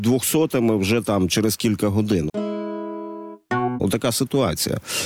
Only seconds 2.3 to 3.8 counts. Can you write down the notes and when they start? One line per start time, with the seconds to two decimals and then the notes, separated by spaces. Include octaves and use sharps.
2.34 G#3 E4
3.51 B2 F#4